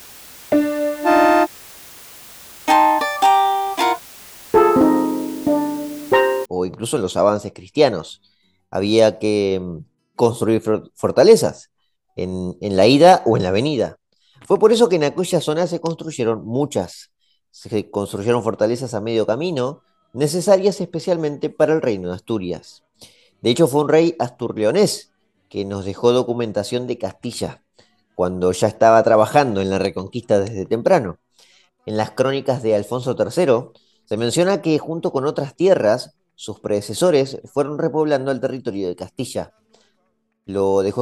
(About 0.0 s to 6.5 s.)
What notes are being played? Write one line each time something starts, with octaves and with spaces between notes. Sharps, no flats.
D4
D#4 F4 A5
D#4 G5 A5 C6
D5
G4 A#5 D6
E4 F4 A#4 F#5
F4 G#4 A4
C4 D#4
D4
G4 C5 A#5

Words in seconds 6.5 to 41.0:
o incluso en los avances cristianos. Había que mm, construir fortalezas en, la ida o en la venida. Fue por eso que en aquella zona se construyeron muchas, se construyeron fortalezas a medio camino, necesarias especialmente para el reino de Asturias. De hecho, fue un rey asturleonés que nos dejó documentación de Castilla, cuando ya estaba trabajando en la reconquista desde temprano. En las crónicas de Alfonso III se menciona que junto con otras tierras, sus predecesores fueron repoblando el territorio de Castilla, lo dejó